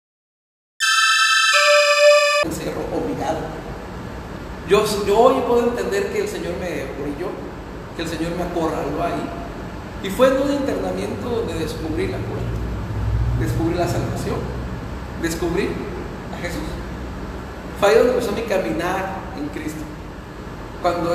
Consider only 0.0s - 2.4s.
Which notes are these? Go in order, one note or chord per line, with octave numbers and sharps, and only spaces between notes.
E6 G6 A6
D5 D#7